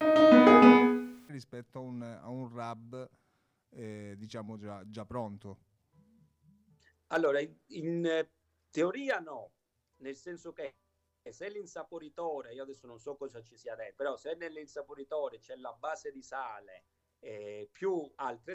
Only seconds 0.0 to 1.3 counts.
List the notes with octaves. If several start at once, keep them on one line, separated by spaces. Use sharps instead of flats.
D#4
D#4
B3
G#4
B3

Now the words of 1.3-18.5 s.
rispetto a un, a un rub, eh, diciamo, già, già pronto. Allora, in, teoria no, nel senso che se l'insaporitore, io adesso non so cosa ci sia dentro, però se nell'insaporitore c'è la base di sale eh, più altre